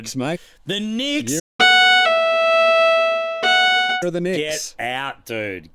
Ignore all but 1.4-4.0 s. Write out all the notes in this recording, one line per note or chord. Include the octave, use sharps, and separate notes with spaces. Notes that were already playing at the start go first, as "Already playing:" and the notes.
F#5
E5
F#5